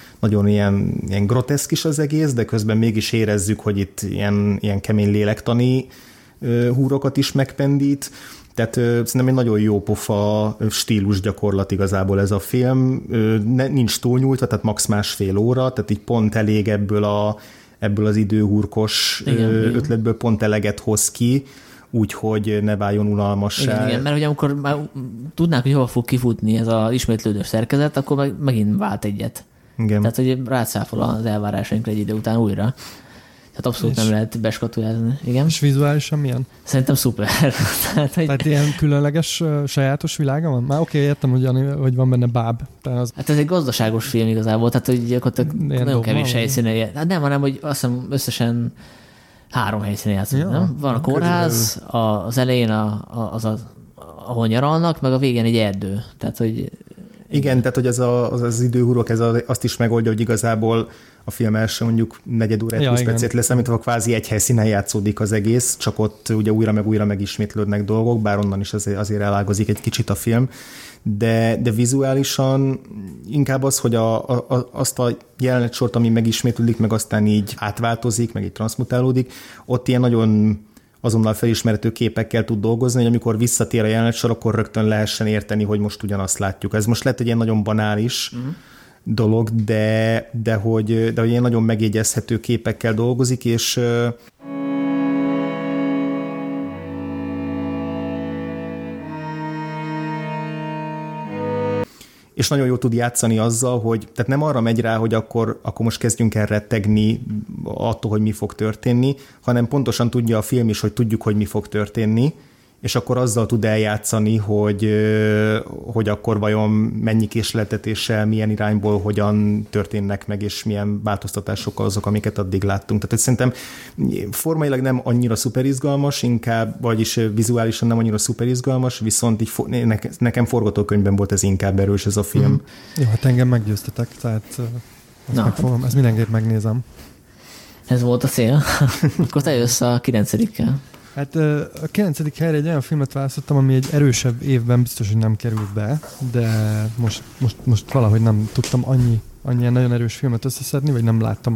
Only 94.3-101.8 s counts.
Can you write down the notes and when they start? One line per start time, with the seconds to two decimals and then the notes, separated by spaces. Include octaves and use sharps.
94.41 C#3 E3 G#3 C#4
96.71 F#2 E3 A3
99.01 D#3 A3 D#4
101.29 G#2 D#3 G#3 B3 D#4